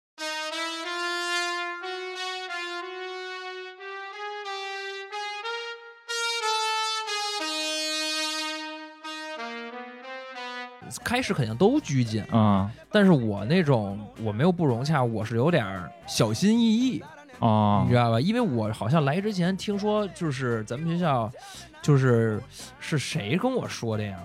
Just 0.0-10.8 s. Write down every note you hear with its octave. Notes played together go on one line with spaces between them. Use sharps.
D#4
E4
F4
F#4
F#4
F4
F#4
G4
G#4
G4
G#4
A#4
A#4
A4
G#4
D#4
D#4
A#3
B3
C4
B3